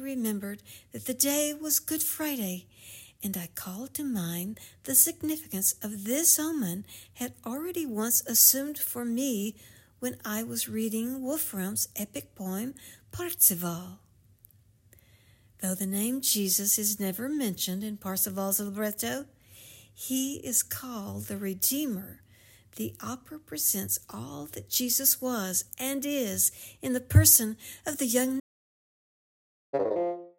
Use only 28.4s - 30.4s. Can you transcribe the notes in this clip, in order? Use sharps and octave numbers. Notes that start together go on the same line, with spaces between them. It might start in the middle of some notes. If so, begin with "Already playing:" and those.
C#3
G2
A2
G#2
F3